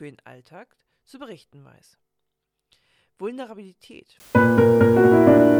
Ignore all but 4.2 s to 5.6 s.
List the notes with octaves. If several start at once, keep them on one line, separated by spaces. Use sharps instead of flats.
A#2 B4
A#2 A#4
A#2 A#4
F#4
A#2
E4
A#2 D4